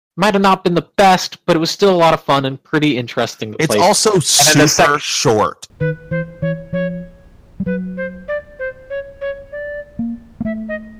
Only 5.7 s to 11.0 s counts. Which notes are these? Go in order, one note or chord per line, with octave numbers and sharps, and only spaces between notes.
D#3 B4
E3 C5
E3 C#5
F3 C#5
G3
F#3 B4
C5
D5
C5
C#5
C#5
D5
A#3
A#3
A3 E5
D#5